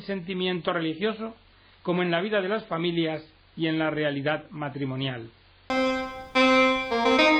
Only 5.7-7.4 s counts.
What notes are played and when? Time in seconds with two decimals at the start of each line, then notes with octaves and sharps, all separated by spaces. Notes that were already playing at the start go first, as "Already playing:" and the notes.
Already playing: C4
6.35 C4
6.91 A#3
7.05 C4
7.18 D#4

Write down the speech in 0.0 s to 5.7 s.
sentimiento religioso como en la vida de las familias y en la realidad matrimonial.